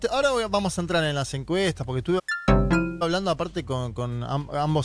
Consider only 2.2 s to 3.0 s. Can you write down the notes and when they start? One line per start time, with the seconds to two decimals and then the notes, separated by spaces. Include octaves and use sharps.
2.28 F6 A6
2.48 G1 C3 G3 C#5 G5 E6
2.71 F3 E4 F6 D#7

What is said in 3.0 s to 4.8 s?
hablando aparte con, con am- ambos